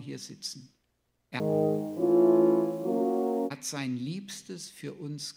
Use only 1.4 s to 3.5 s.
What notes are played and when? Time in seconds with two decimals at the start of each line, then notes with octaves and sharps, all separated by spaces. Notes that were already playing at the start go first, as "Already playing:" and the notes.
Already playing: G#2 D#3 G#3
1.97 E3 A3 C#4 F4
2.84 F#3 A#3 C#4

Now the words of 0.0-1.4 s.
hier sitzen, er